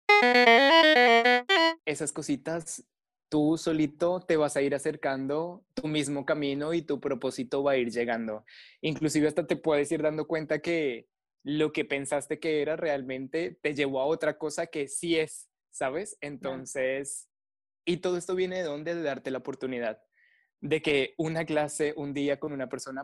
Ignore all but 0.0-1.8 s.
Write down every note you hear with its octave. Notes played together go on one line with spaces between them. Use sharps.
G#4
B3
B3
A#3
C#4
E4
D#4
B3
A#3
B3
G4
E4